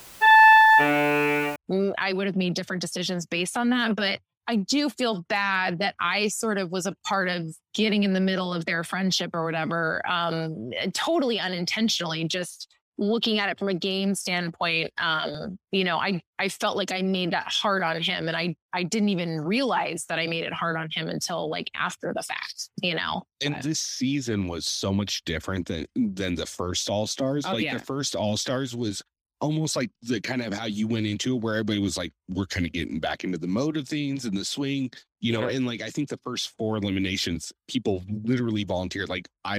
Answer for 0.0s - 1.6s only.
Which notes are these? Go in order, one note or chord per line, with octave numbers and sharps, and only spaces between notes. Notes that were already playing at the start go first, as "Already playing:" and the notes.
A5
D3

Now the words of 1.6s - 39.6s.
mm, I would have made different decisions based on that. But I do feel bad that I sort of was a part of getting in the middle of their friendship or whatever, um, totally unintentionally, just looking at it from a game standpoint, um, you know, I, I felt like I made that hard on him and I, I didn't even realize that I made it hard on him until like after the fact, you know? and But- this season was so much different than than the first All Stars. Oh, like yeah. the first All Stars was almost like the kind of how you went into it, where everybody was like, "We're kind of getting back into the mode of things and the swing." You know, and like I think the first four eliminations, people literally volunteered, like, I